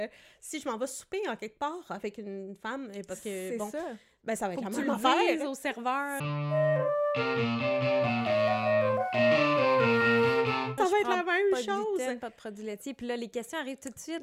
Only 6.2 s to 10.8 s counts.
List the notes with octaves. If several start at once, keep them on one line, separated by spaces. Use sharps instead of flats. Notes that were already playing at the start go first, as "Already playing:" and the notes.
Already playing: D3
D#5
C5
D5
C3 A#4
A#2
C3 D5
C3 D5
A#2 F#5
A2 D#5
F#5
D#5
C5
F#5
A#2 D#5
D#3
D3 D5
C3 C5
A#2 A#4
A#2
C3
C3 A4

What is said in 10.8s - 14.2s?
Ça je va être la même pas de chose. gluten, pas de produits laitiers. Puis là, les questions arrivent tout de suite.